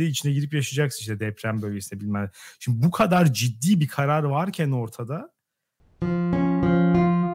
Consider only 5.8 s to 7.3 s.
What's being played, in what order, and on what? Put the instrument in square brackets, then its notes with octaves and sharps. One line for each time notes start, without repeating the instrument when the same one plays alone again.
[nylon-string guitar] F3
C#4
F3
F4